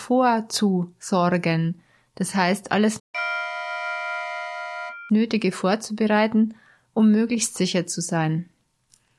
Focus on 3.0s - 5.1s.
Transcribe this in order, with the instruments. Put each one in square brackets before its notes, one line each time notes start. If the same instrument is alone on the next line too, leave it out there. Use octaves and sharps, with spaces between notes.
[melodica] D#5 F5 B5 [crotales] F6 D7